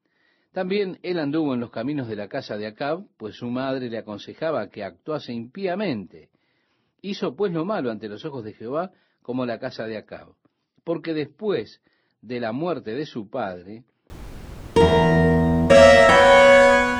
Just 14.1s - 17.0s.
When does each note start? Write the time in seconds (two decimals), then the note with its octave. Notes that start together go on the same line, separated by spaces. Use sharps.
14.76 E2 A#4
15.70 A#3 C#5 E5
16.09 B3 C#5 G5